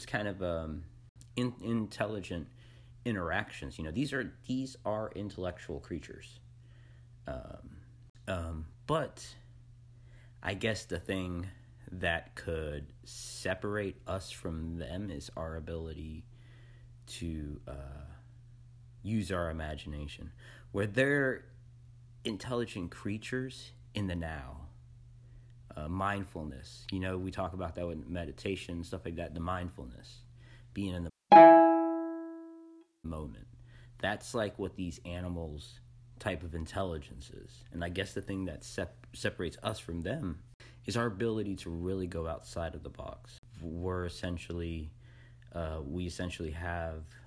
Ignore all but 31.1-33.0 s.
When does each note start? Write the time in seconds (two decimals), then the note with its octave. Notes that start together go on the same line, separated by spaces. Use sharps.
31.32 E4 G#5